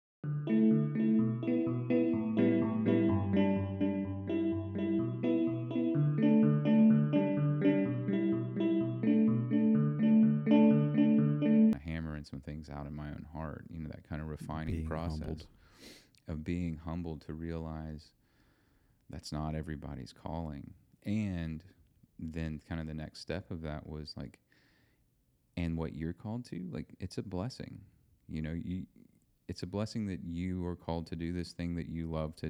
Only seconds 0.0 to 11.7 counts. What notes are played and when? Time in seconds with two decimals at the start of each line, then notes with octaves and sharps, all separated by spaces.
0.24 D3
0.47 A3 E4
0.71 D3
0.95 A3 E4
1.19 B2
1.43 B3 E4
1.67 B2
1.90 B3 E4
2.13 A2
2.37 G3 B3 E4
2.62 A2
2.86 G3 B3 E4
3.09 G2
3.33 G3 D4
3.56 G2
3.81 G3 D4
4.05 G2
4.27 G3 E4
4.52 G2
4.75 G3 E4
4.99 B2
5.23 B3 E4
5.47 B2
5.71 B3 E4
5.95 D3
6.18 A3 D4
6.43 D3
6.65 A3 D4
6.90 D3
7.13 G3 D4
7.37 D3
7.62 G3 D4
7.85 B2
8.08 G3
8.13 E4
8.32 B2
8.56 G3 E4
8.81 B2
9.03 A3 D4
9.28 B2
9.51 A3 D4
9.75 D3
9.99 A3 D4
10.23 D3
10.46 A3 D4
10.70 D3
10.94 A3 D4
11.18 D3
11.42 A3 D4